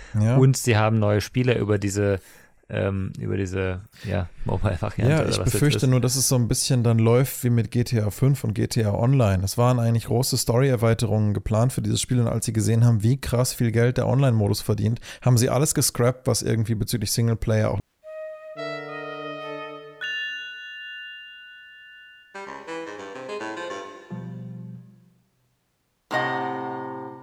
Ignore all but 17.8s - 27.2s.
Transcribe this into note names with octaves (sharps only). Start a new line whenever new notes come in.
D#5
D3 A#4 E5
D#5
A4
F#6 A6 F7
G3
C#2
E3
G#2
G2
C3
G#3
A2
F3
G2
B2 F3 G3
A2 C3 D#5 F#5